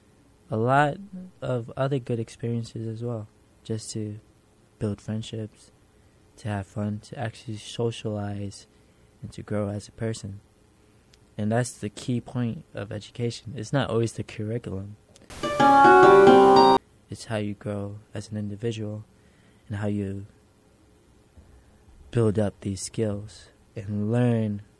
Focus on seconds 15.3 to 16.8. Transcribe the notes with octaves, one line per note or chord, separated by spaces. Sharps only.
D5
C#4
F#4
G3
C4
A#5